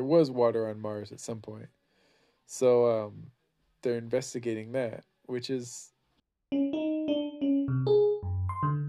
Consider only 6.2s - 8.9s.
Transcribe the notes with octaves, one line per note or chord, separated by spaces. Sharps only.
C#4
D#4
D4
C#4
C3
G#4
F#2
C6
D3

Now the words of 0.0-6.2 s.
was water on Mars at some point. So um, they're investigating that, which is